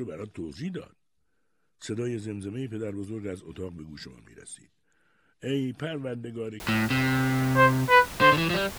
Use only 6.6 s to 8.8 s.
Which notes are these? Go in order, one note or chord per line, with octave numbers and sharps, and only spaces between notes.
A2
C3
C5
B4
D3 C5
D3
E3
F3
G3